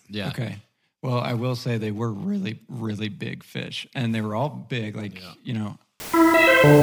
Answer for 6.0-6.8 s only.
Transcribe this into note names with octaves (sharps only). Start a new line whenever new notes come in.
E4
E5
C5
D3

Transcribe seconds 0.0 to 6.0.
Yeah. Okay. Well, I will say they were really, really big fish, and they were all big. Like you know,